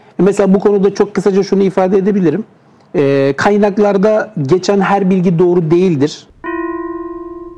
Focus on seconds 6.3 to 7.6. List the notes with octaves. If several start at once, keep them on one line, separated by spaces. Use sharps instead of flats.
E4 F4